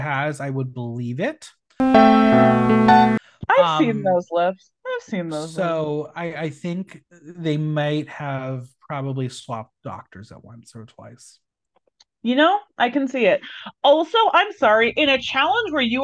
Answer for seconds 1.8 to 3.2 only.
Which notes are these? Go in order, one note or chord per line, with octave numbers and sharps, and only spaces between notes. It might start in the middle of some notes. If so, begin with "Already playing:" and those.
Already playing: C4
A3 E5 G5
B2
A3
F#5 A5